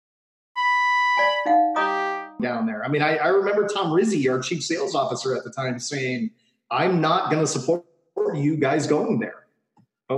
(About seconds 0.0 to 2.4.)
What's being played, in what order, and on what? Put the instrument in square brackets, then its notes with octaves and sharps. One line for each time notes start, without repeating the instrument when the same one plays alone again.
[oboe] B5
[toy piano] D5 G#5
D#4 F5 F#5
[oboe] G4 [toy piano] D#5 A#5 D#6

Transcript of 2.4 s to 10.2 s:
down there. I mean, I, I remember Tom Rizzi, our chief sales officer at the time, saying, I'm not going to support you guys going there but